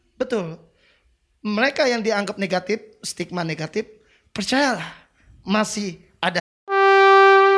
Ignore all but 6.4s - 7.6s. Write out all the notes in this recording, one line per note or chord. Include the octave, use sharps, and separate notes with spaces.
G4